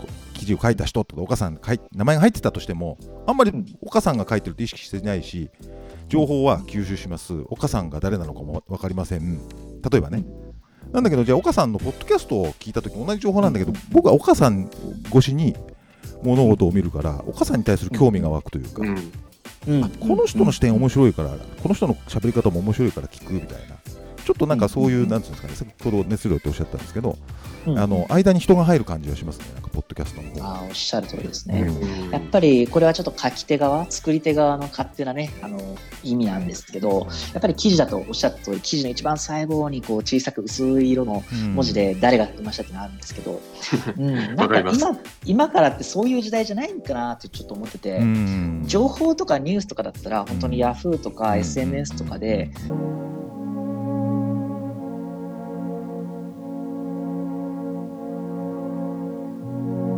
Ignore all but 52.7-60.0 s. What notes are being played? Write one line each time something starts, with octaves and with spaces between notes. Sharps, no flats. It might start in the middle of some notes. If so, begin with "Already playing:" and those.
Already playing: D#3 F#3 A#3 C#4
A#2 G#3 C#4
F3 A#3 C#4
F3 A#3 C#4
F3 A#3 C#4
B2 F#3 A#3 C#4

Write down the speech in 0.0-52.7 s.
記事を書いた人とか岡さん名前が入ってたとしてもあんまり岡さんが書いてるって意識してないし情報は吸収します。岡さんが誰なのかも分かりません。例えばね。なんだけどじゃあ岡さんのポッドキャストを聞いた時同じ情報なんだけど僕は岡さん越しに物事を見るから岡さんに対する興味が湧くというか、この人の視点面白いから、この人の喋り方も面白いから聞くみたいな、ちょっとなんかそういう、うんなんていうんですかね、先ほど熱量っておっしゃったんですけど、うん。あの間に人が入る感じがしますね、なんかポッドキャストの方。が。あーおっしゃる通りですね、うん。やっぱりこれはちょっと書き手側作り手側の勝手なねあの意味なんですけどやっぱり記事だとおっしゃった通り記事の一番細部にこう小さく薄い色の文字で誰が書きましたってのあるんですけど、うん、なんわか今今からってそういう時代じゃないんかなってちょっと思ってて、うん。情報とかニュースとかだったら本当にうん。Yahoo とか SNS とかで